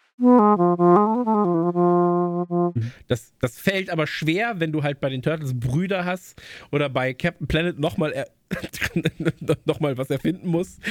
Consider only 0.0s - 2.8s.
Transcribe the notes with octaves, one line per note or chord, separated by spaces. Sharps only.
B3
G#3
F3
F3
G#3
A3
B3
A3
G#3
F3
E3
F3
F3
F3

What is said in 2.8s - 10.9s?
Das, das fällt aber schwer, wenn du halt bei den Turtles Brüder hast oder bei Captain Planet nochmal er noch mal was erfinden musst.